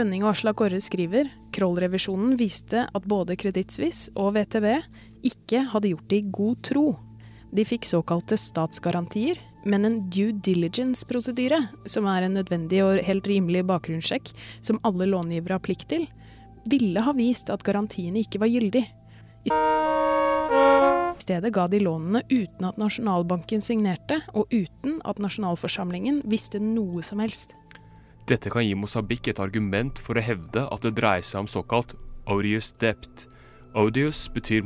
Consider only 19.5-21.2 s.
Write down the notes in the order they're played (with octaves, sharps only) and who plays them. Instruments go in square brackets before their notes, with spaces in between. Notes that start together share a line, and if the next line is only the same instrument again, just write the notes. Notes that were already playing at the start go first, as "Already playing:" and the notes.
Already playing: [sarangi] D#4 [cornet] A#4
[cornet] C#5
[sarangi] C#4 [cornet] A#4
[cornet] F4